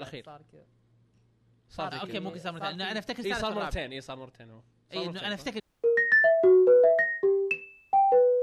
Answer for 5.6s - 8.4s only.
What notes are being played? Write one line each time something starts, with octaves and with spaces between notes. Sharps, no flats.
A#4
A#6
A6
E5
F#4
B4
E5
A#6
G4
E7
G5
B4